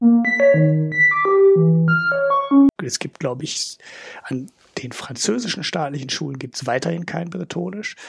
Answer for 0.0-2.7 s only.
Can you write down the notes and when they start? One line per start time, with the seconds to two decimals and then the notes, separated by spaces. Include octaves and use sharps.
0.01 A#3
0.25 B6
0.40 C#5
0.54 D#3
0.92 B6
1.11 D6
1.25 G4
1.56 E3
1.88 F6
2.12 C#5
2.30 C#6
2.51 C#4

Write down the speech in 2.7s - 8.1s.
es gibt, glaube ich, an den französischen staatlichen Schulen gibt es weiterhin kein Bretonisch.